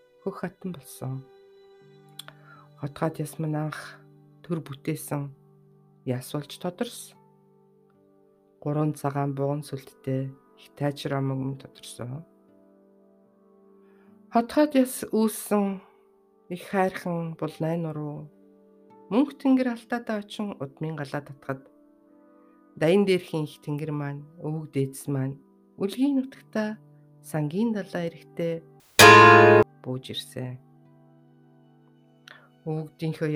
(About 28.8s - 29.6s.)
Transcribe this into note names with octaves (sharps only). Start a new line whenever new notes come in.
A2 G#3 D#4 F4